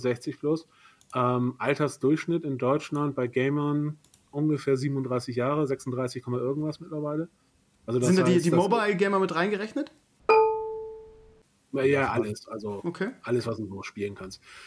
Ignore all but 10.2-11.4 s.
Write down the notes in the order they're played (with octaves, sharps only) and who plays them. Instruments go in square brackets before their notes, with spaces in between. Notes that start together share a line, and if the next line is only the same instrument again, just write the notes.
[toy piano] A4 A5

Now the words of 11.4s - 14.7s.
Ja, alles. Also okay. alles, was du so spielen kannst.